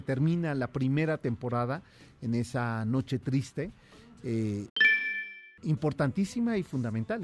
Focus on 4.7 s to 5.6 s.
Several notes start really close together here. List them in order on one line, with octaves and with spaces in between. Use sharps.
G7 A6 D7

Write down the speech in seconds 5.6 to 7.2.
importantísima y fundamental,